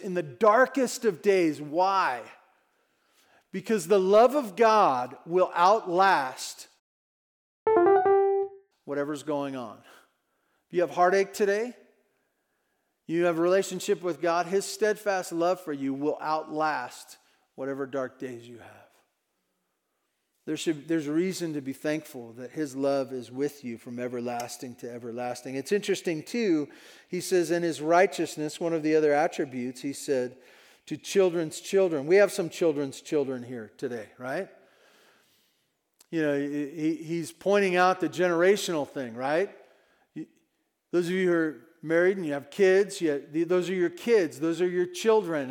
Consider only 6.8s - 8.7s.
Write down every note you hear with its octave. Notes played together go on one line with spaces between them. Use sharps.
A4
F4
G4
F#5
G4